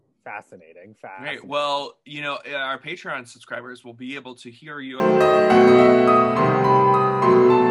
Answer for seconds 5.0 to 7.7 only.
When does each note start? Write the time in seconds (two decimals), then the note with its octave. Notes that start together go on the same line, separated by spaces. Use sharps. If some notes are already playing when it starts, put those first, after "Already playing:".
Already playing: D#3 F#3 A3 C5
5.21 D#5
5.50 B2 A3 F#5
5.67 D#5
5.78 E5
6.08 D#6
6.35 C3 D#3 G3 C6
6.64 B5
6.94 D#6
7.22 B2 F#3 A3 C6
7.50 A5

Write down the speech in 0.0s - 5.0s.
fascinating. Fast. Great. Well, you know, our Patreon subscribers will be able to hear you.